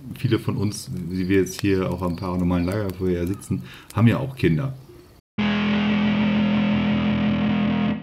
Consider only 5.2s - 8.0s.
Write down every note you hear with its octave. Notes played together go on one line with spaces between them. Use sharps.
E2 G#3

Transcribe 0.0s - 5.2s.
viele von uns, wie wir jetzt hier auch am paranormalen Lagerfeuer sitzen, haben ja auch Kinder.